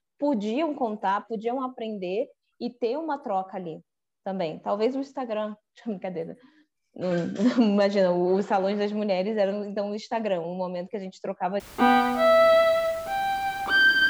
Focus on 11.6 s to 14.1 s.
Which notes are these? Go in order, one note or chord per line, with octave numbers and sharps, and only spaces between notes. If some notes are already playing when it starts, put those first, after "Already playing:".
B3 G5
E5
G5
G6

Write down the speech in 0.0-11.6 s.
podiam contar, podiam aprender e ter uma troca ali também. Talvez o Instagram, brincadeira. Imagina, os salões das mulheres eram então o Instagram, um momento que a gente trocava